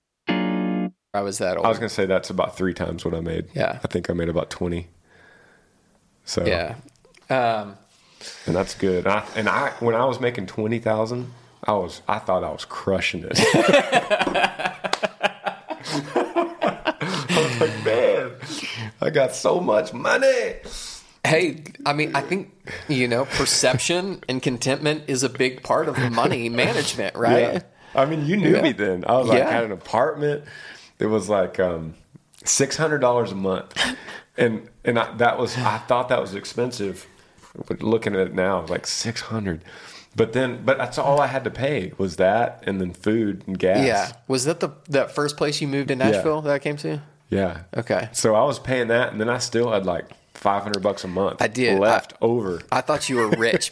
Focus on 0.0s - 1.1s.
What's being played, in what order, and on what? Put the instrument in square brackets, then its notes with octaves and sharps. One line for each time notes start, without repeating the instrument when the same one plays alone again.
[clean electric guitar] F#3 A#3 D4 D#4 F4 G#4